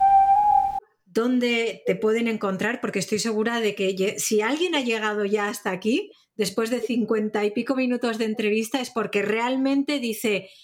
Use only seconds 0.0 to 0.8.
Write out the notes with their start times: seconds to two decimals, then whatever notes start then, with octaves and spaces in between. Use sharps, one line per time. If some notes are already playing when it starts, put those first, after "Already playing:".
Already playing: G5
0.36 G#5
0.51 G5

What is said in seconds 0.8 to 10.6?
dónde te pueden encontrar, porque estoy segura de que si alguien ha llegado ya hasta aquí, después de cincuenta y pico minutos de entrevista, es porque realmente dice,